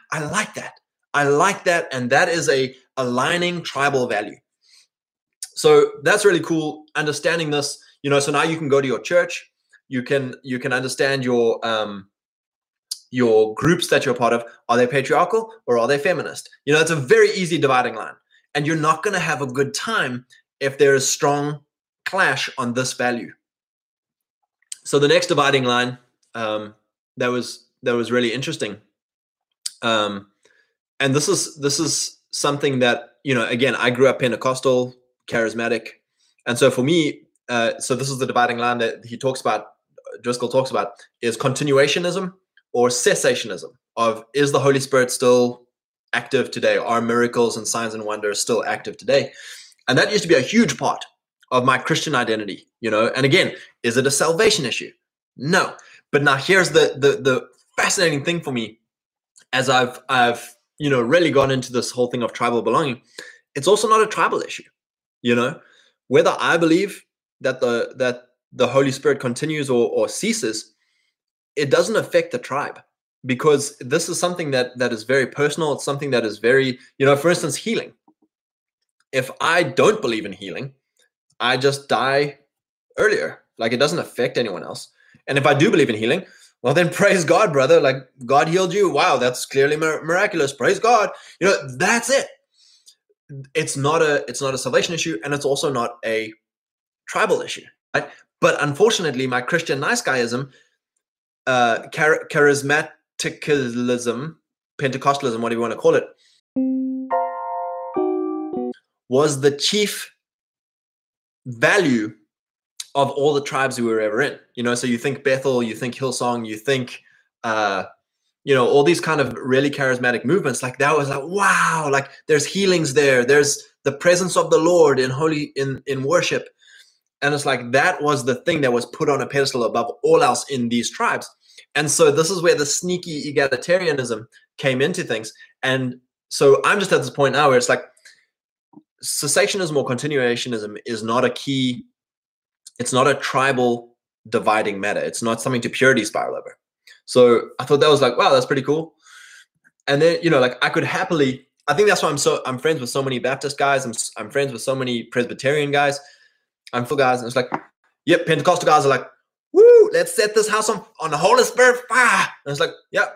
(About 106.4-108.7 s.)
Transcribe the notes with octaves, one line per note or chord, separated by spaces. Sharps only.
C4
C5 F5 A5 A#5 C6
D#4 F#4 G5 D6
B3 F#4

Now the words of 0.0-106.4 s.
I like that. I like that, and that is a aligning tribal value. So that's really cool. Understanding this, you know, so now you can go to your church, you can you can understand your um your groups that you're part of. Are they patriarchal or are they feminist? You know, it's a very easy dividing line, and you're not going to have a good time if there is strong clash on this value. So the next dividing line um, that was that was really interesting, um, and this is this is something that you know again I grew up Pentecostal, charismatic, and so for me, uh, so this is the dividing line that he talks about. Driscoll talks about is continuationism or cessationism of is the Holy Spirit still active today? Are miracles and signs and wonders still active today? And that used to be a huge part of my Christian identity, you know. And again, is it a salvation issue? No. But now here's the the the fascinating thing for me as I've I've you know really gone into this whole thing of tribal belonging. It's also not a tribal issue, you know. Whether I believe that the that the Holy Spirit continues or, or ceases, it doesn't affect the tribe because this is something that that is very personal. It's something that is very, you know, for instance, healing if I don't believe in healing, I just die earlier. Like it doesn't affect anyone else. And if I do believe in healing, well then praise God, brother. Like God healed you. Wow, that's clearly mir- miraculous. Praise God. You know, that's it. It's not a it's not a salvation issue and it's also not a tribal issue, right? But unfortunately, my Christian nice guyism, uh, char- charismaticalism, Pentecostalism, whatever you want to call it,